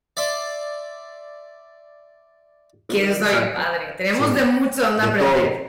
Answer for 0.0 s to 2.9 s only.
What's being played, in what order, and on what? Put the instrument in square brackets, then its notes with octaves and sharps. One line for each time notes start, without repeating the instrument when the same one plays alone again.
[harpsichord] D5 E5 C6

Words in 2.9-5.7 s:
que bien Exacto. padre. Tenemos Sí. de mucho donde De aprender.